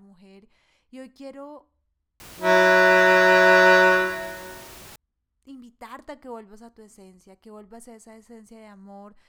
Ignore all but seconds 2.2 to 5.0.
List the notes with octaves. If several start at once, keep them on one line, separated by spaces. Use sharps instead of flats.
F#3 E4